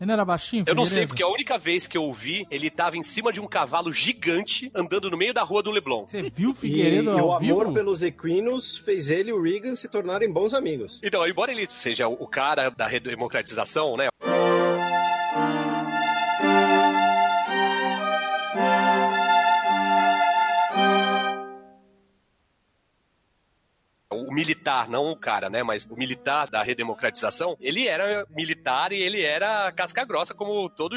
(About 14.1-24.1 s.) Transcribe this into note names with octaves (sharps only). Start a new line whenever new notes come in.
F3 C4 A#4 D5
F5 A5
D#3 A#3 D4 F5 A5
F5 A5
G3 D4 F5 A5
F5 A5
G3 C4 G5 A#5
D#5 G5
G3 C4 F5 A5
F5 A5
G3 D4 F5 A5
G3 C4 D#5 G5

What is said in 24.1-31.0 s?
O militar, não o cara, né? Mas o militar da redemocratização, ele era militar e ele era casca grossa, como todo